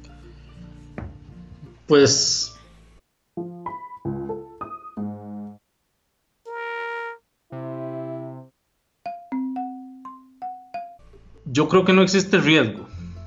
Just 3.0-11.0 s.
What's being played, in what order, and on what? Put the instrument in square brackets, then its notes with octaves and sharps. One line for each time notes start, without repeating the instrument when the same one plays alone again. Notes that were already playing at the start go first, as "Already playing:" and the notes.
[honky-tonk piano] F3
B5
C#2
A4
D#6
G#2
[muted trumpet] A#4
[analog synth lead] C3 [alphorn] E4
[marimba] F5
C4
F#5
C6
F#5
F5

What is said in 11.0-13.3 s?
yo creo que no existe riesgo